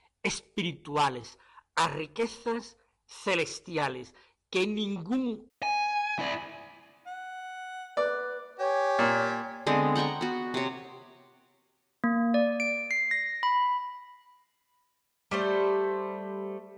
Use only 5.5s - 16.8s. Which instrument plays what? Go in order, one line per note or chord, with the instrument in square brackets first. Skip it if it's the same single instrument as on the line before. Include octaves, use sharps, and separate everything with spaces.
[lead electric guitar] G#5
E4 D5
[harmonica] F#5
[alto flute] B4 [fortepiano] D5
[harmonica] G4 G#5 [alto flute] C#5
[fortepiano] A#2
[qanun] D3 G#3 B3 C4
F#5 G5 A#5 C#6
B3 F#4
C3 C#5
[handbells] A#3
D5
D7
C7
A#6
B5
[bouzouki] G3 A3 C5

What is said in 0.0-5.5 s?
espirituales, a riquezas celestiales, que ningún